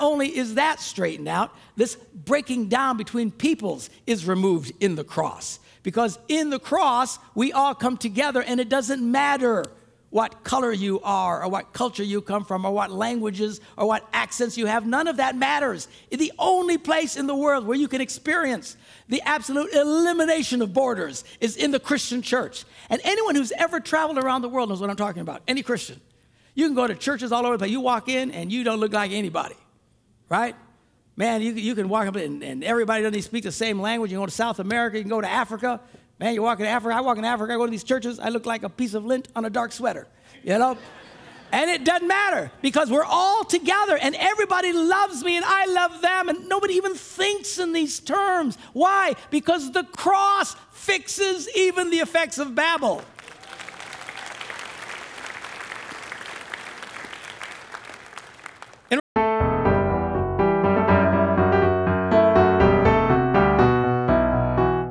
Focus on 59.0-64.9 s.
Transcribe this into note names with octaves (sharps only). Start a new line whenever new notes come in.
A3 A4
E1
F#1 G3 G4
E2
F#1 F#4
E3 G3 G4
F#2 G3 G4
A3 A4
F#2 G3 G4
E4
G3 E4
F#2 F#4
G4
F#2 F#4
F#2
A3 E4
F#2 F#4
E1 G3 G4
E1 A3 A4
C3 F#4
D2 G3 G4
B2 F#4
B2
B1 E4
B2
E3 F#4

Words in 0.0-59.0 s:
only is that straightened out, this breaking down between peoples is removed in the cross. Because in the cross, we all come together and it doesn't matter what color you are, or what culture you come from, or what languages, or what accents you have. None of that matters. The only place in the world where you can experience the absolute elimination of borders is in the Christian church. And anyone who's ever traveled around the world knows what I'm talking about. Any Christian. You can go to churches all over the place. You walk in and you don't look like anybody, right? Man, you, you can walk up and, and everybody doesn't speak the same language. You go to South America, you can go to Africa. Man, you walk in Africa. I walk in Africa. I go to these churches. I look like a piece of lint on a dark sweater, you know? And it doesn't matter because we're all together and everybody loves me and I love them and nobody even thinks in these terms. Why? Because the cross fixes even the effects of Babel. In